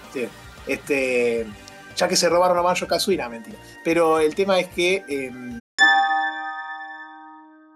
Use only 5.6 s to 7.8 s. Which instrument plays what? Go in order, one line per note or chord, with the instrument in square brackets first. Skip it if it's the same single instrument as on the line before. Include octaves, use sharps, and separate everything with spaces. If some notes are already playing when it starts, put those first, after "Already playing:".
[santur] D#4 G5 C#6 [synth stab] A6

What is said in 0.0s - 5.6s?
sí. Este, ya que se robaron a Banjo Kazooie, no, mentira. Pero el tema es que eh,